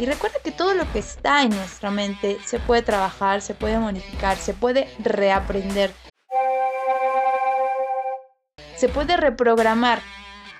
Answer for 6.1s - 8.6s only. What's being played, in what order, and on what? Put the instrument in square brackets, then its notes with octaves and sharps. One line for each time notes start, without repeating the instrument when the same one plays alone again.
[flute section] C5 G5